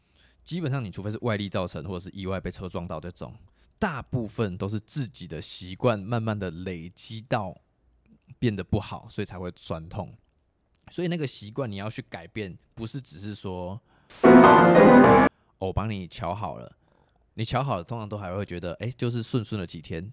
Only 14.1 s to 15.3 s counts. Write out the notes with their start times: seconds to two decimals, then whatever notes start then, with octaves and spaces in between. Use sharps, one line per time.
14.23 F3 A#3 B3 E4 F#4 B4
14.44 D5 A5 B5 C6 D#6 F#6
14.59 F3
14.75 G3 G#3 G#4 B4 C5 D#5
14.86 B3 C4 G4
15.04 C2 D5 G#5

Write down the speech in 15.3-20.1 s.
我帮你瞧好了，你瞧好了，通常都还会觉得，哎、就是顺顺了几天。